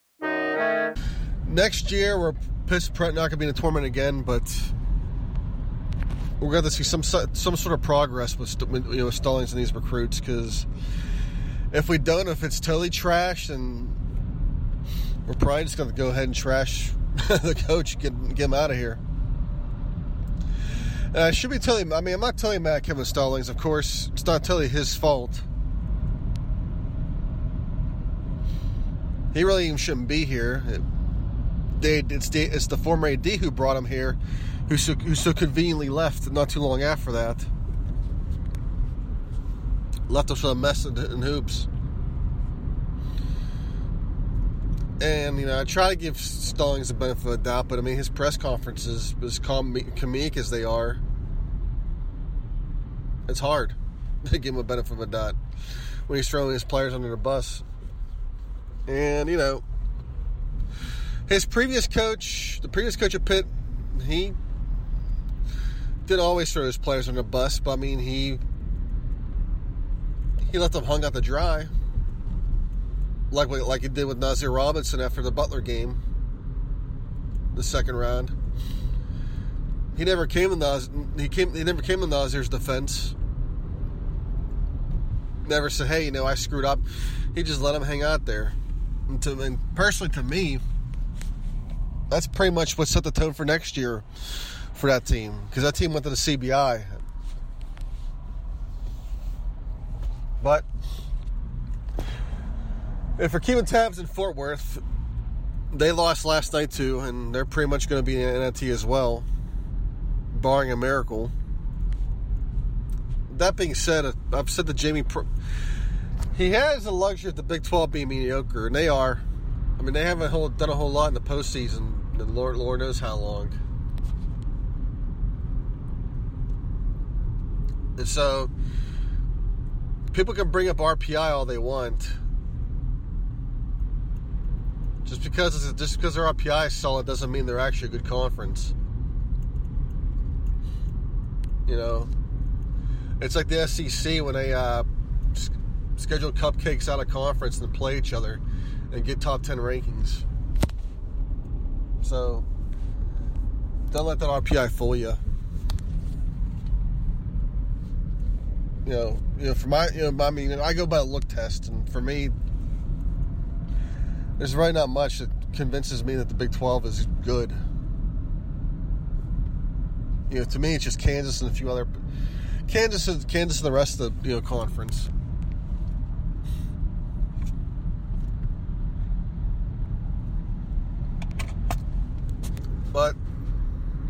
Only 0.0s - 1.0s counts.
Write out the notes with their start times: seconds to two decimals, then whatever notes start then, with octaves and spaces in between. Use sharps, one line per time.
0.22 F#2 D#4
0.54 D#3 A3 C#4